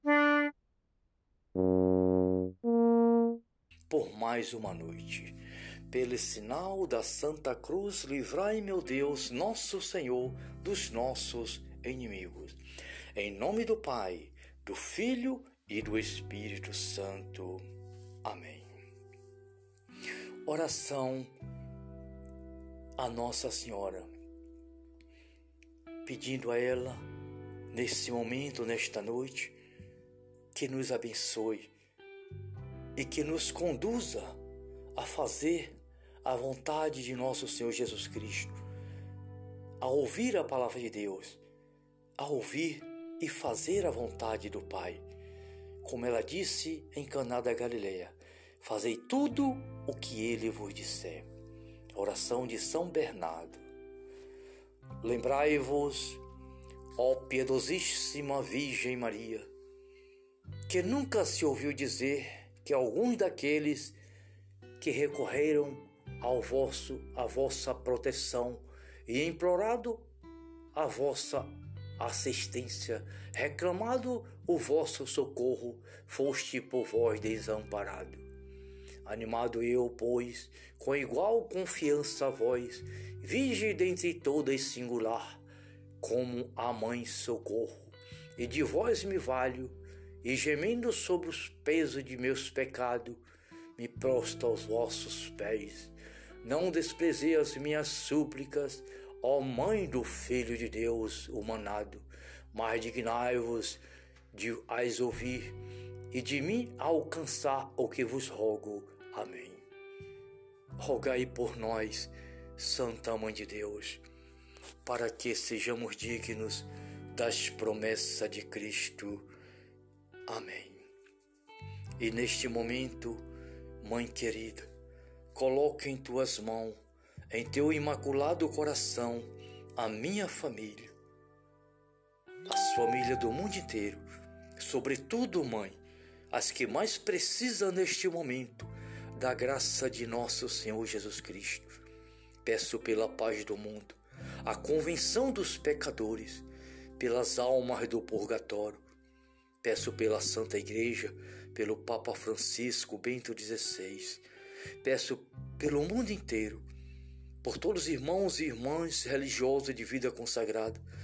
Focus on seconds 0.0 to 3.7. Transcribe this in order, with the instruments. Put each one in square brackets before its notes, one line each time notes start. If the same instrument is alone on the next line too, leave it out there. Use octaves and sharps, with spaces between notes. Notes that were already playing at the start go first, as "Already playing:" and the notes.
[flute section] D4
[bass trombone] F#2
A#3